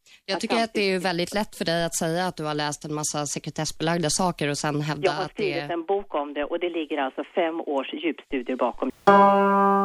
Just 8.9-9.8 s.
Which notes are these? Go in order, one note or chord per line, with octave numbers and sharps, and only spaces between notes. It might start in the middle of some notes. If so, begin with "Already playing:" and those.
G3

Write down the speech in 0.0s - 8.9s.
Jag tycker att det är väldigt lätt för dig att säga att du har läst en massa sekretessbelagda saker och sen hävda Jag har att det skrivit är... en bok om det och det ligger alltså fem års djupstudier bakom.